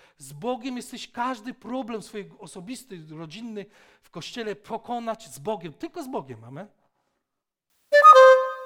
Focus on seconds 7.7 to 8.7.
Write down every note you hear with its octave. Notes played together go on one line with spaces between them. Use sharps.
D5
D#6
C5